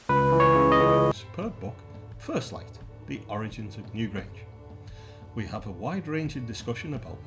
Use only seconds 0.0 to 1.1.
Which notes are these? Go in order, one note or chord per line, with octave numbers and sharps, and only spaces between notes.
C#2 B4
E3
C#5
C#3
D#5
C#2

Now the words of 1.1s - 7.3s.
superb book First Light The Origins of Newgrange. We have a wide ranging discussion about